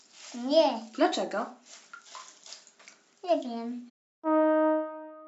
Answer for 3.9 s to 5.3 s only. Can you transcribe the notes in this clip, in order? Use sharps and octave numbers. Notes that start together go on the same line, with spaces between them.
D#4